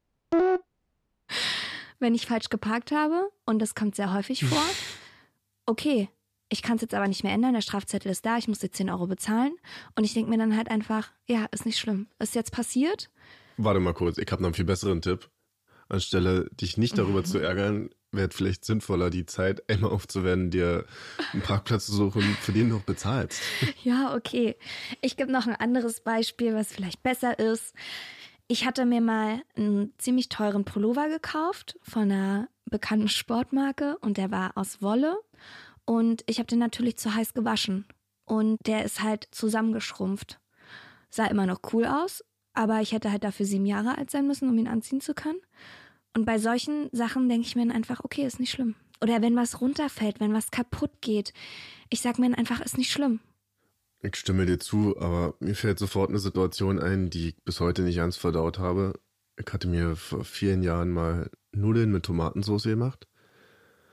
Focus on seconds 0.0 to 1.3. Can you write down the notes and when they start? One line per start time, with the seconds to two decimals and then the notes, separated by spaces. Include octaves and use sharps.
0.32 E4
0.39 F#4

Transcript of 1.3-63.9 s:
wenn ich falsch geparkt habe, und das kommt sehr häufig vor, okay, ich kann es jetzt aber nicht mehr ändern, der Strafzettel ist da, ich muss jetzt 10 Euro bezahlen. Und ich denke mir dann halt einfach, ja, ist nicht schlimm. Ist jetzt passiert. Warte mal kurz, ich habe noch einen viel besseren Tipp. Anstelle dich nicht darüber zu ärgern, wäre vielleicht sinnvoller, die Zeit einmal aufzuwenden, dir einen Parkplatz zu suchen, für den du auch bezahlst. Ja, okay. Ich gebe noch ein anderes Beispiel, was vielleicht besser ist. Ich hatte mir mal einen ziemlich teuren Pullover gekauft von einer bekannten Sportmarke und der war aus Wolle und ich habe den natürlich zu heiß gewaschen und der ist halt zusammengeschrumpft. Sah immer noch cool aus, aber ich hätte halt dafür sieben Jahre alt sein müssen, um ihn anziehen zu können. Und bei solchen Sachen denke ich mir dann einfach, okay, ist nicht schlimm. Oder wenn was runterfällt, wenn was kaputt geht, ich sag mir dann einfach, ist nicht schlimm. Ich stimme dir zu, aber mir fällt sofort eine Situation ein, die ich bis heute nicht ganz verdaut habe. Ich hatte mir vor vielen Jahren mal Nudeln mit Tomatensauce gemacht.